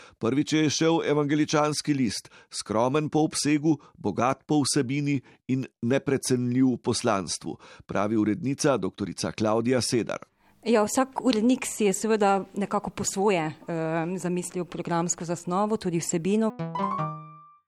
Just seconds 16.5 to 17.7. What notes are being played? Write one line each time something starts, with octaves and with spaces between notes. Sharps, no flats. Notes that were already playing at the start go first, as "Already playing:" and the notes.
Already playing: B3
E3
B5
G3 C6
C#6
D#3 D6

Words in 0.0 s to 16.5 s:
Prvič je šel evangeličanski list, skromen po obsegu, bogat po vsebini in neprecenljiv v poslanstvu, pravi urednica dr. Klaudija Sedar. Ja, vsak urednik si je seveda nekako po svoje um, zamislil programsko zasnovo, tudi vsebino